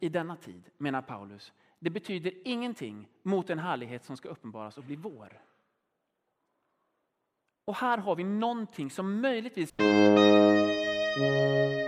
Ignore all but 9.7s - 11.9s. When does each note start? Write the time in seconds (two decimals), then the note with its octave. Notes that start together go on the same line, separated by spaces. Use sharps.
9.80 G#2 C5
10.17 D#5
11.17 C#3